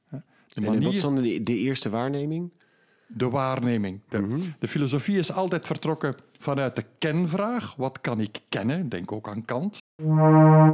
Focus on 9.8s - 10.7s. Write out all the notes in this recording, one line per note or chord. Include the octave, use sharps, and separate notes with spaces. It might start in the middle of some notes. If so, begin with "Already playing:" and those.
D#3